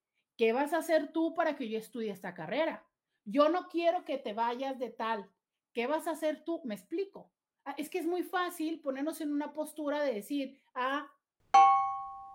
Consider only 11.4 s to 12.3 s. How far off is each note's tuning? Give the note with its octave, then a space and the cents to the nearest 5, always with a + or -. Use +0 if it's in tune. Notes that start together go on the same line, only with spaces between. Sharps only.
G5 +10 C#6 -10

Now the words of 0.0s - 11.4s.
¿Qué vas a hacer tú para que yo estudie esta carrera? Yo no quiero que te vayas de tal. ¿Qué vas a hacer tú? Me explico. Ah, es que es muy fácil ponernos en una postura de decir, ah,